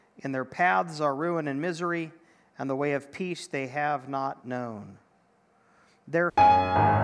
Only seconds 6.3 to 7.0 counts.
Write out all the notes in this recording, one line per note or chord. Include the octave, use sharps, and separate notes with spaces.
F#2 G#5
G#1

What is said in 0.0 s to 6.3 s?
in their paths are ruin and misery, and the way of peace they have not known. Their